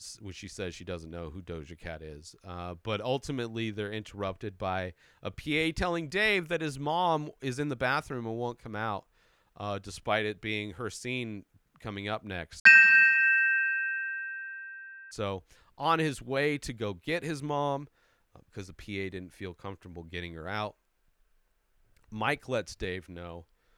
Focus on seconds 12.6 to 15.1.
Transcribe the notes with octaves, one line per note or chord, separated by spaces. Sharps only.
G6 A#6 D#7 E7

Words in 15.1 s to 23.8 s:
So on his way to go get his mom, because uh, the PA didn't feel comfortable getting her out, Mike lets Dave know